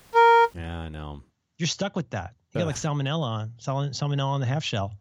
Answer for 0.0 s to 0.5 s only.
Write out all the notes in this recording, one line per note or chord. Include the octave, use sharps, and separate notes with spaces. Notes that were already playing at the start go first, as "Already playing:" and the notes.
A#4